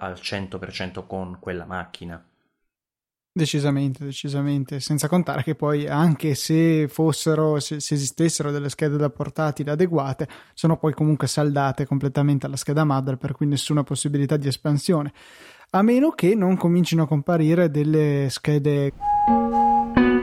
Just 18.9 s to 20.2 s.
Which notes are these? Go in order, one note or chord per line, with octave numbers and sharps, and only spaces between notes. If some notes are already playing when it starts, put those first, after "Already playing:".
G#5
A#3 C#5
G#5
B3 F#4